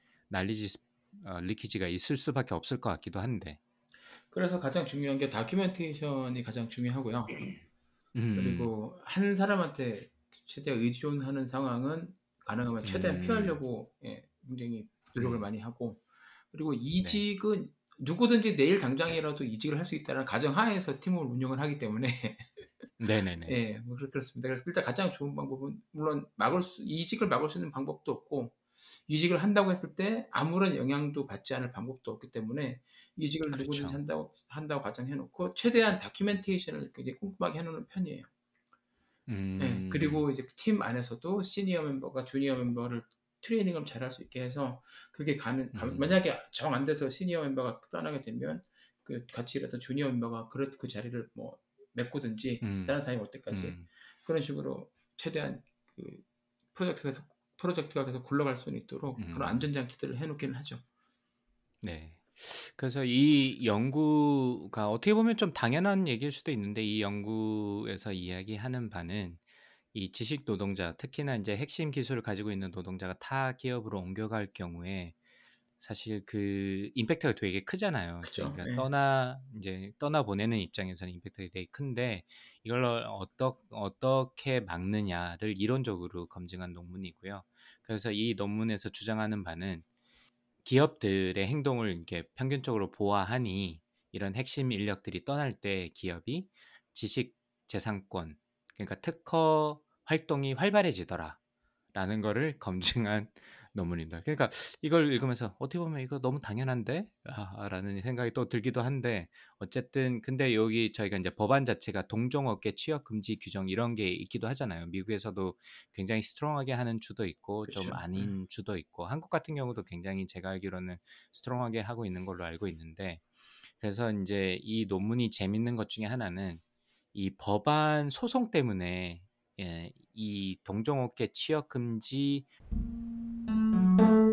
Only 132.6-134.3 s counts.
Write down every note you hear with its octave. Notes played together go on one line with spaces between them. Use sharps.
A#3
A3
F#3
A3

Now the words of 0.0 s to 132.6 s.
난리지 어, 리키지가 있을 수밖에 없을 것 같기도 한데. 그래서 가장 중요한 게 다큐멘테이션이 가장 중요하고요. 음, 그리고 한 사람한테 최대한 의존하는 상황은 가능하면 최대한 음. 피하려고 예, 굉장히 노력을 음. 많이 하고 그리고 이직은 누구든지 내일 당장이라도 이직을 할 수 있다는 가정 하에서 팀을 운영을 하기 때문에 네네네. 뭐 그렇- 그렇습니다. 그래서 일단 가장 좋은 방법은 물론 막을 수, 이직을 막을 수 있는 방법도 없고 이직을 한다고 했을 때 아무런 영향도 받지 않을 방법도 없기 때문에 이직을 그렇죠. 누구든지 한다고 한다고 가정해놓고 최대한 다큐멘테이션을 굉장히 꼼꼼하게 해놓는 편이에요. 음, 네, 그리고 이제 팀 안에서도 시니어 멤버가 주니어 멤버를 트레이닝을 잘할 수 있게 해서 그게 가는 가- 음. 만약에 정 안 돼서 시니어 멤버가 떠나게 되면 그 같이 일했던 주니어 멤버가 그, 그 자리를 뭐 메꾸든지 음. 다른 사람이 올 때까지 음, 그런 식으로 최대한 그 프로젝트가 계속 프로젝트가 계속 굴러갈 수 있도록 음. 그런 안전장치들을 해놓기는 하죠. 네. 그래서 이 연구가 어떻게 보면 좀 당연한 얘기일 수도 있는데 이 연구에서 이야기하는 바는 이 지식 노동자, 특히나 이제 핵심 기술을 가지고 있는 노동자가 타 기업으로 옮겨갈 경우에 사실 그 임팩트가 되게 크잖아요. 그러니까 예. 떠나 이제 떠나 보내는 입장에서는 임팩트가 되게 큰데 이걸 어떠, 어떻게 막느냐를 이론적으로 검증한 논문이고요. 그래서 이 논문에서 주장하는 바는 기업들의 행동을 이렇게 평균적으로 보아하니 이런 핵심 인력들이 떠날 때 기업이 지식 재산권 그러니까 특허 활동이 활발해지더라. 라는 거를 검증한 논문입니다. 그러니까 이걸 읽으면서 어떻게 보면 이거 너무 당연한데? 아, 라는 생각이 또 들기도 한데 어쨌든 근데 여기 저희가 이제 법안 자체가 동종업계 취업 금지 규정 이런 게 있기도 하잖아요. 미국에서도 굉장히 스트롱하게 하는 주도 있고 좀 그렇죠. 아닌 주도 있고 한국 같은 경우도 굉장히 제가 알기로는 스트롱하게 하고 있는 걸로 알고 있는데 그래서 이제 이 논문이 재밌는 것 중에 하나는 이 법안 소송 때문에 예, 이 동종업계 취업 금지